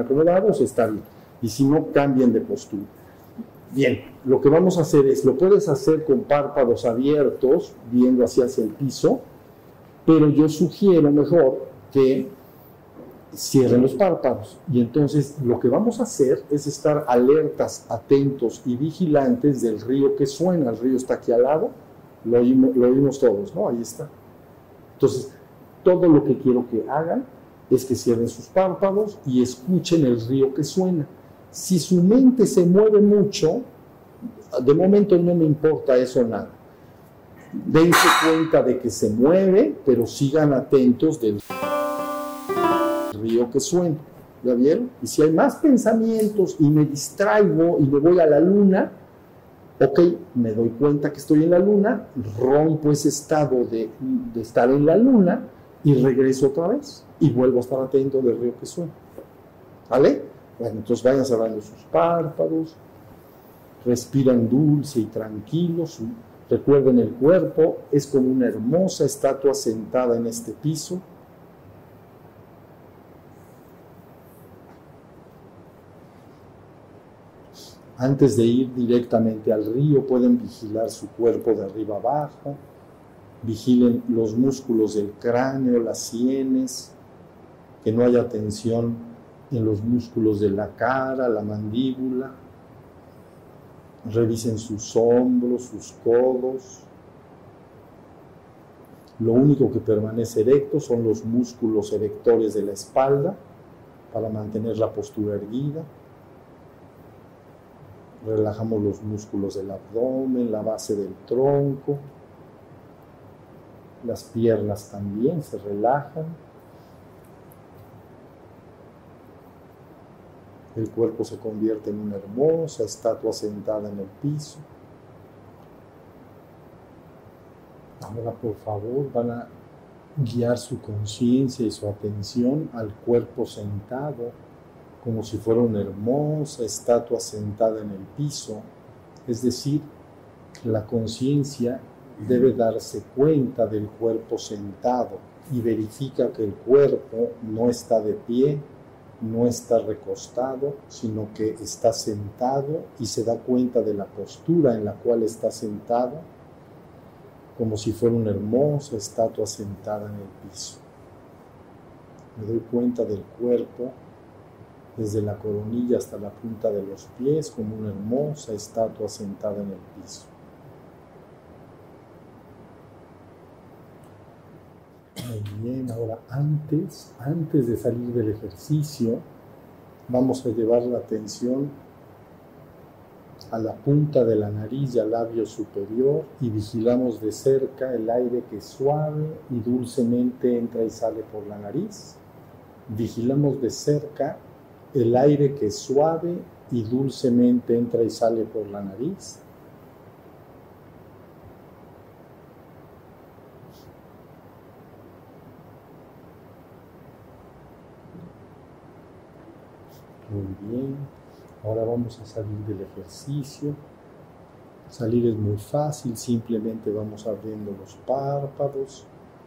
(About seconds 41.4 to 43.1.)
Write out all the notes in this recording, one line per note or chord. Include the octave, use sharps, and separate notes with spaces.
C4
D4
D4
G4
F4
E4
D4